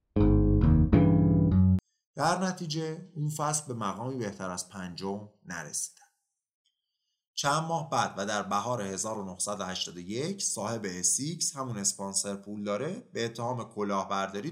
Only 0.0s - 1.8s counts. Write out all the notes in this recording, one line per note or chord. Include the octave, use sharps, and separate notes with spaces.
G1 G#2
F1 D#2
A#1 G2 C#3 E3
F#2